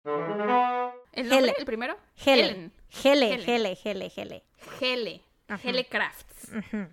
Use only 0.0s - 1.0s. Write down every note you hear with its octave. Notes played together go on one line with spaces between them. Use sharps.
D3
E3
G#3
G#3
B3